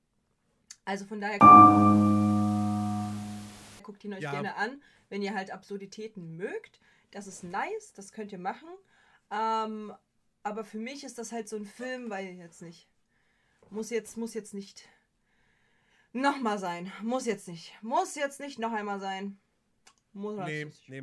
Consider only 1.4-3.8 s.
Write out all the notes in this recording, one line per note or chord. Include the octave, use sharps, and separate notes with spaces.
G#2 D6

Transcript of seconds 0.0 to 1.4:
Also von daher